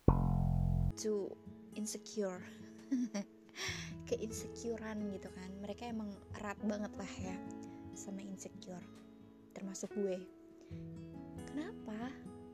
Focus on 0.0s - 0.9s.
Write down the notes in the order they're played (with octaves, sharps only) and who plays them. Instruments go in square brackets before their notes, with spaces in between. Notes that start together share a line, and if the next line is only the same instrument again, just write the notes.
[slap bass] F1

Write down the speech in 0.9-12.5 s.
to insecure. Keinsecurean gitu kan. Mereka emang erat banget lah ya sama insecure termasuk gue. Kenapa?